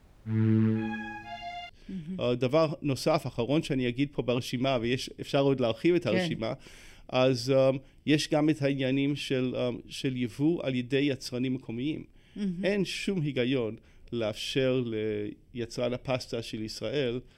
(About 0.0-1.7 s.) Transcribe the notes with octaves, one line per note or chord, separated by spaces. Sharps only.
A2
G#5
F5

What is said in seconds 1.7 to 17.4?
Mm-hmm. דבר נוסף, אחרון שאני אגיד פה ברשימה, ואפשר עוד להרחיב את כן. אז um, יש גם את העניינים של, um, של יבוא על ידי יצרנים מקומיים. Mm-hmm. אין שום היגיון לאפשר ליצרן הפסטה של ישראל